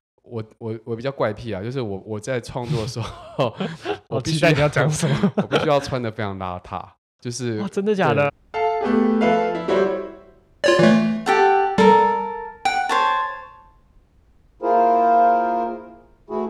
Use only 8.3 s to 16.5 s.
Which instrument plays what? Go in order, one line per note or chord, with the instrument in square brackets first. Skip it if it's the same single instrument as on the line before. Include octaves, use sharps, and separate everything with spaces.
[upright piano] A4 F5 A5
A3 B3 G4 G#4
F3 A4 B4 E5 F5
E4
G3 E4 F#4 C5 C#5
[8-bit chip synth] F4 C#5 D5
E3 A3
[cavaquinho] G4 A4 F#5
[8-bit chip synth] G3 [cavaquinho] A4 A#4
[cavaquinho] F#5 [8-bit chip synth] G5
[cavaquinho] C5 C#5 A5
[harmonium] A#3 E4 F4 G#4 A#4 C5
E3 A3 E4 F#4 G#4